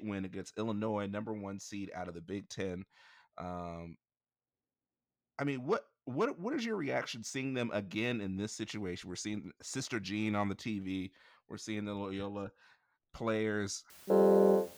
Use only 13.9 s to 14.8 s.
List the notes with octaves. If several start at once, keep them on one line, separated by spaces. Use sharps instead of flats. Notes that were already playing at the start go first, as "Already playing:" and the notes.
F2 G3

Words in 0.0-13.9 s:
win against Illinois, number one seed out of the Big Ten. Um, I mean, what what what is your reaction seeing them again in this situation? We're seeing Sister Jean on the TV. We're seeing the Loyola players